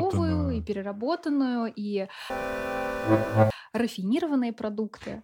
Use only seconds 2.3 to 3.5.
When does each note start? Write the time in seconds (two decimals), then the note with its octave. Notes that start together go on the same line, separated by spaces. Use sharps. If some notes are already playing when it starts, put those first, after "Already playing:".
Already playing: A3 C4 G4 B4 D5
3.06 A2
3.34 A2